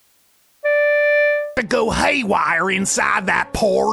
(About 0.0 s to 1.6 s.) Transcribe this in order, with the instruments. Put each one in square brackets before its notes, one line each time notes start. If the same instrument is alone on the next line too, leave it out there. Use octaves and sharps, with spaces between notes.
[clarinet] D5